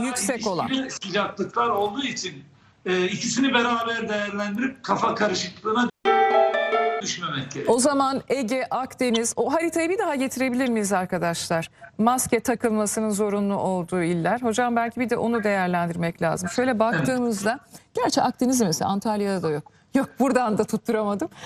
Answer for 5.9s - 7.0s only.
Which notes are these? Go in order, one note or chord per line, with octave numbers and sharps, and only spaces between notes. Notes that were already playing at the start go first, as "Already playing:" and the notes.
G4 A4
E5 G#5
D5
A4 F5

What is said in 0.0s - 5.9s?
Yüksek olan. sıcaklıklar olduğu için e, ikisini beraber değerlendirip kafa karışıklığına